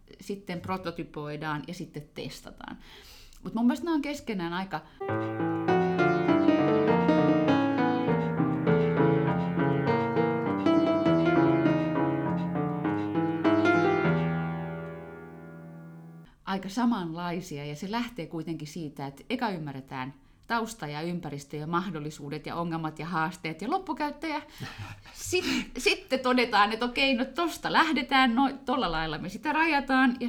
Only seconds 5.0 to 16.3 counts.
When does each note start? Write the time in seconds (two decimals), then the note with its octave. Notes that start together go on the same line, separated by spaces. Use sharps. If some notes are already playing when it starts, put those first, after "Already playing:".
Already playing: G4
5.08 A2
5.39 E3
5.68 F2 F#4
5.98 D3 F4
6.28 G2 E4
6.48 D#4
6.59 D3
6.68 A3
6.88 F2 A#3
7.08 D#4
7.18 D3
7.28 D#4
7.48 A2 C#4
7.78 E3 B3
8.08 E2 A#3
8.37 C3 D#3
8.67 E2 A3
8.97 C#3 E3 A3
9.27 F2
9.57 C#3 E3
9.86 A2 A#3
10.16 E3 A#3
10.46 G2
10.66 E4
10.76 D#3
10.86 E4
11.06 E2 E4
11.26 F4
11.36 C#3 E3
11.46 E4
11.65 E2 D#4
11.95 C#3 E3
12.26 F2
12.55 D3
12.84 G#2
13.15 E3
13.44 G#2 E4
13.65 F4
13.75 E3
13.84 G4
14.05 E2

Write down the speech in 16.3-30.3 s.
aika samanlaisia, ja se lähtee kuitenkin siitä, että eka ymmärretään– tausta ja ympäristö ja mahdollisuudet ja ongelmat ja haasteet ja loppukäyttäjä. Sitten, sitten todetaan, että okei, no tosta lähdetään, no tolla lailla me sitä rajataan ja